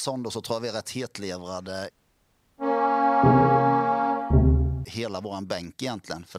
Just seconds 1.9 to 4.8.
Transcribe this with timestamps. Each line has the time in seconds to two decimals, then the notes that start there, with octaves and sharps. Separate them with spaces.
2.61 A#3 C#4
3.23 C3 E3 G#4
4.30 D2 C3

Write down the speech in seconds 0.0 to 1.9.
sån så tror jag vi är rätt hetlevrade